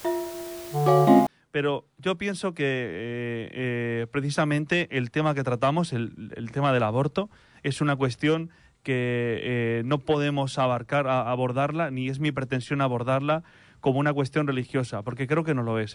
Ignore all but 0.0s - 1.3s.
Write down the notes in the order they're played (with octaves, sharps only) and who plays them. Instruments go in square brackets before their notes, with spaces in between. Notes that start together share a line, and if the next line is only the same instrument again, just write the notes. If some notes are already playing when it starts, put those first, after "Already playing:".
[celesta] F4 E5
[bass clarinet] D3
[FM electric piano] F#4 C#5 [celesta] F5 G#5 D6
[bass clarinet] G#3 [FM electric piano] C4 C#4 F4 [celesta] F5 G#5 C6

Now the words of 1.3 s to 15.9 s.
Pero yo pienso que eh, eh, precisamente el tema que tratamos, el, tema del aborto, es una cuestión que eh, no podemos abarcar, abordarla, ni es mi pretensión abordarla como una cuestión religiosa, porque creo que no lo es.